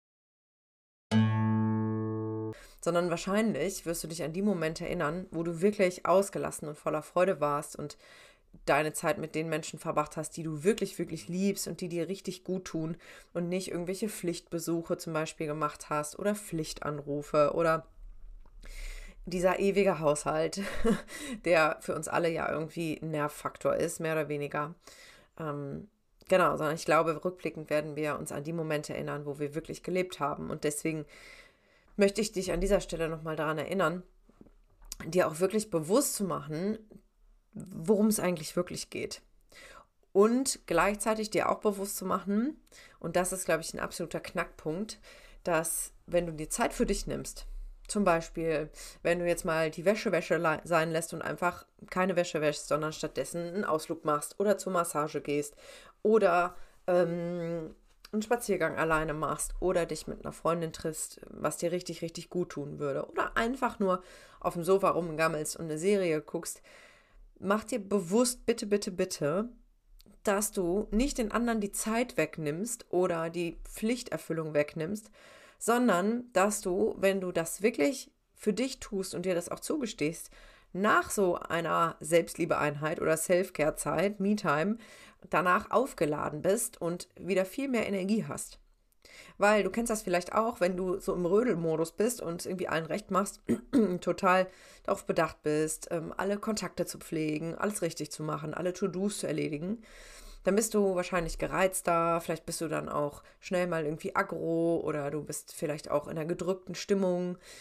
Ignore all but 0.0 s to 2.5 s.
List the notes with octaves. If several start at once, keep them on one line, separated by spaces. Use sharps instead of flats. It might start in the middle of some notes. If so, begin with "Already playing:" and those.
A2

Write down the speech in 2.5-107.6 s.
sondern wahrscheinlich wirst du dich an die Momente erinnern, wo du wirklich ausgelassen und voller Freude warst und deine Zeit mit den Menschen verbracht hast, die du wirklich, wirklich liebst und die dir richtig gut tun und nicht irgendwelche Pflichtbesuche zum Beispiel gemacht hast oder Pflichtanrufe oder dieser ewige Haushalt, der für uns alle ja irgendwie ein Nervfaktor ist, mehr oder weniger. Ähm, genau, sondern ich glaube, rückblickend werden wir uns an die Momente erinnern, wo wir wirklich gelebt haben. Und deswegen möchte ich dich an dieser Stelle nochmal daran erinnern, dir auch wirklich bewusst zu machen, worum es eigentlich wirklich geht. Und gleichzeitig dir auch bewusst zu machen, und das ist, glaube ich, ein absoluter Knackpunkt, dass wenn du dir Zeit für dich nimmst, zum Beispiel, wenn du jetzt mal die Wäsche Wäsche sein lässt und einfach keine Wäsche wäschst, sondern stattdessen einen Ausflug machst oder zur Massage gehst oder ähm, einen Spaziergang alleine machst oder dich mit einer Freundin triffst, was dir richtig, richtig gut tun würde oder einfach nur auf dem Sofa rumgammelst und eine Serie guckst, mach dir bewusst, bitte, bitte, bitte, dass du nicht den anderen die Zeit wegnimmst oder die Pflichterfüllung wegnimmst, sondern dass du, wenn du das wirklich für dich tust und dir das auch zugestehst, nach so einer Selbstliebeeinheit oder Self-Care-Zeit, Me-Time, danach aufgeladen bist und wieder viel mehr Energie hast. Weil du kennst das vielleicht auch, wenn du so im Rödelmodus bist und irgendwie allen recht machst, total darauf bedacht bist, ähm, alle Kontakte zu pflegen, alles richtig zu machen, alle To-Dos zu erledigen, dann bist du wahrscheinlich gereizter, vielleicht bist du dann auch schnell mal irgendwie aggro oder du bist vielleicht auch in einer gedrückten Stimmung